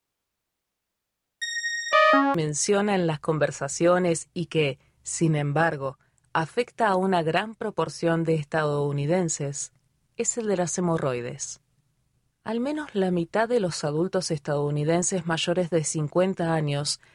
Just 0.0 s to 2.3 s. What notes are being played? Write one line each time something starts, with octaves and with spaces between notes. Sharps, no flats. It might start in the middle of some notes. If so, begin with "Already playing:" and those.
A#6
D5 D#5
C#4